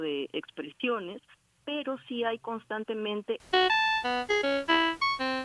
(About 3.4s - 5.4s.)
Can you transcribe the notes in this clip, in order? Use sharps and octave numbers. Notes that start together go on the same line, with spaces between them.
F#4
A5
B3
G#4
C#4
E4
C#6
C4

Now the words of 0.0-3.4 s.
de expresiones, pero sí hay constantemente